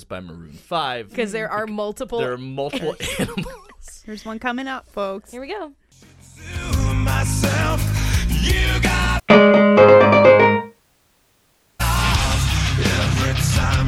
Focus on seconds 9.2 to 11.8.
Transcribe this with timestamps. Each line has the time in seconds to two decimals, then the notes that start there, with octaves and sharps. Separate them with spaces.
9.30 G#3 D5
9.54 G#3
9.77 G#2 C5
9.88 C5
10.00 G#2 D5
10.12 D5
10.24 G#3 C5
10.39 A#4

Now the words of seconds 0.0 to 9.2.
by Maroon 5. Because there are multiple. There are multiple animals. Here's one coming up, folks. Here we go. myself. You got